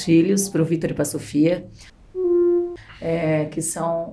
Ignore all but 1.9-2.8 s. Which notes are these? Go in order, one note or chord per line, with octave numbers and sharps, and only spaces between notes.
F#4
F4